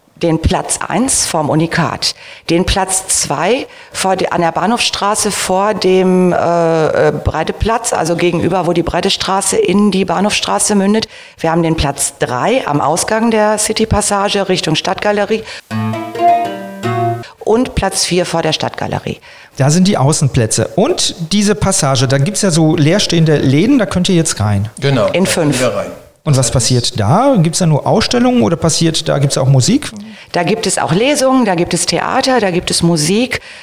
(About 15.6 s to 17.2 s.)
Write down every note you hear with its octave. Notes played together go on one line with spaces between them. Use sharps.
A2
E4
A#3 F4
D#4
G3
A#2 F#4